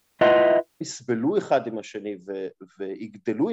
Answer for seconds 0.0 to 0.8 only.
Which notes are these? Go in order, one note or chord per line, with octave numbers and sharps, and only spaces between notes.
E4 F4 B4 D#5 E5 F#5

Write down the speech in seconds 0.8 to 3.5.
יסבלו אחד עם השני ו, ויגדלו